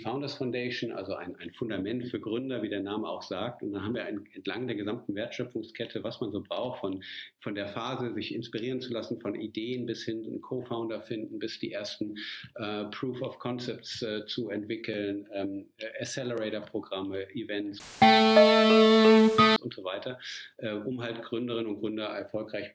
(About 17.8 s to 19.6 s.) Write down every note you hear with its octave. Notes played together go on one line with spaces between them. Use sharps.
A3 G5
D#5
A4
A4
A3 D#6